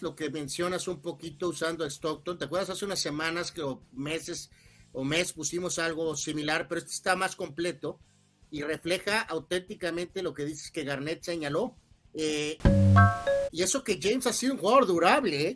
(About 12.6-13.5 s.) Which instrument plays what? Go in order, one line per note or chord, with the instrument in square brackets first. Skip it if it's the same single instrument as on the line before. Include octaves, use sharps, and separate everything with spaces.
[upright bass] G2 [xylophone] C#5
[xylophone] F5 C#6 E6 G6
C#5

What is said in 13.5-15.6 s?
y eso que James ha sido un jugador durable,